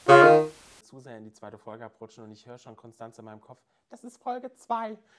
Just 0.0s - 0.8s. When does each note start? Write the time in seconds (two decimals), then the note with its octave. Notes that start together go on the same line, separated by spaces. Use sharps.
0.09 C#3 F4
0.23 D#3